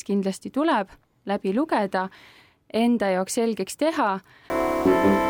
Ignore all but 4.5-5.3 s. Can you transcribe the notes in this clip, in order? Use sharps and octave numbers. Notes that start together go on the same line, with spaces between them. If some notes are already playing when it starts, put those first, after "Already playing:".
Already playing: D3 F#3 C4 E4
F#2 G3 C4 E4 A4
G2